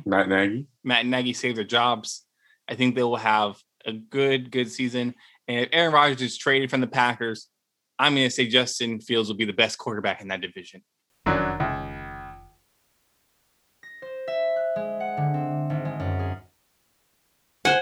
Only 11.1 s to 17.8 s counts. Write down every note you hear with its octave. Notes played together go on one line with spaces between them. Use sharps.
F1 F#2 D#3 F#3 D4
C#2
A#6
C5
E5
F#6
G#3
F#5
D3
C4
G#1
G#3
F#2
G#4
C5 F#5 G#5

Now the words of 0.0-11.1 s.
Matt Nagy. Matt Nagy saved their jobs. I think they will have a good, good season. And if Aaron Rodgers is traded from the Packers, I'm going to say Justin Fields will be the best quarterback in that division.